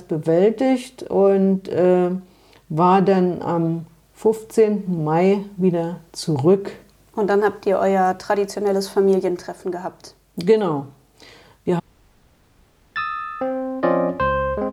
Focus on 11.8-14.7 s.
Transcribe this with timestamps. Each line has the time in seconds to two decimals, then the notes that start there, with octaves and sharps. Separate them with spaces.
12.96 D#6 E6 A6
13.41 C4
13.83 F3 C4 C#4 F4 D5 D#5
14.20 C#2 C5
14.57 G#3 C4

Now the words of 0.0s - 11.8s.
bewältigt und äh, war dann am 15. Mai wieder zurück. Und dann habt ihr euer traditionelles Familientreffen gehabt. Genau. Wir